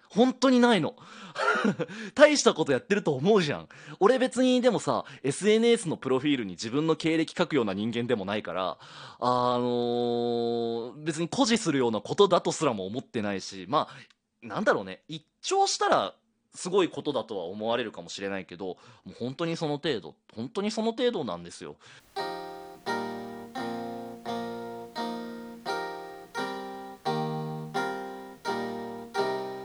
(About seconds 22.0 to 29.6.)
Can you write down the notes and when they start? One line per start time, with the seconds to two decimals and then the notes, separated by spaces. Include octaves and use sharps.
22.16 F3 D#4 G4
22.87 A#2 G3 D#4 A#4
23.55 A#2 F3 C4
24.26 A#2 F3 A#3
24.96 F3 A#3 D#4
25.66 F3 D#4 G4 A#4
26.35 G3 C4 G4 A#4
27.06 D#3 A#3 G4
27.75 G3 C4 F4 A#4
28.45 A#2 G3 D#4 A#4
29.15 C3 G3 D#4 G4 A#4